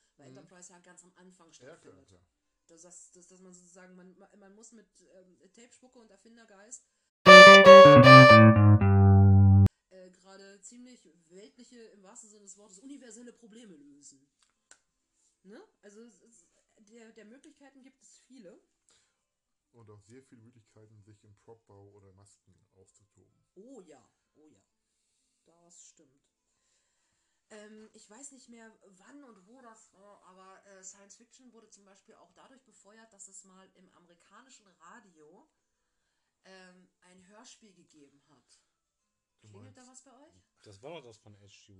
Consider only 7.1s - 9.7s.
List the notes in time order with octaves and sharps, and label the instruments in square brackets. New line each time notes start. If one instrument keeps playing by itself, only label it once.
[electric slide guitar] F#3 [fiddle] D5
[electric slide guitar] G3
[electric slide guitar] G3 [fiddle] C#5
[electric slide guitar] D3
B2
[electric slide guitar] C3 [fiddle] D5
[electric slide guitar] A2
G#2
G2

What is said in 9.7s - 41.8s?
äh, gerade ziemlich weltliche, im wahrsten Sinne des Wortes, universelle Probleme lösen. Ne? Also es ist, der, der Möglichkeiten gibt es viele. Und auch sehr viele Möglichkeiten, sich im Propbau oder Masken auszutoben. Oh ja, oh ja. Das stimmt. Ähm, ich weiß nicht mehr, wann und wo das war, aber äh, Science Fiction wurde zum Beispiel auch dadurch befeuert, dass es mal im amerikanischen Radio ähm, ein Hörspiel gegeben hat. Klingelt da was bei euch? Das war doch das von H.G.